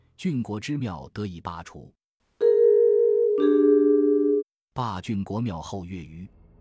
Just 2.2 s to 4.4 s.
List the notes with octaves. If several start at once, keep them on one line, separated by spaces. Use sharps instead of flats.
G#4 A#4
D4 G4 G#4